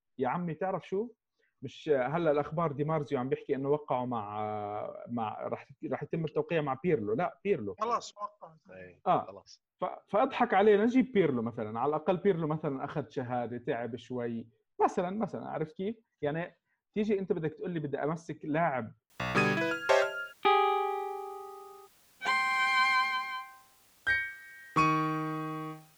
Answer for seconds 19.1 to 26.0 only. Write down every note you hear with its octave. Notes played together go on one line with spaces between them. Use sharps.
B1
B2 D3 G3 D#6 G#6 D#7
E4 B4
F6
G4 C5 C#5 D#5 E5 A5
F6
G4 G#4
G5 C6
G6 A#6 C#7
D#3 C#6 D#7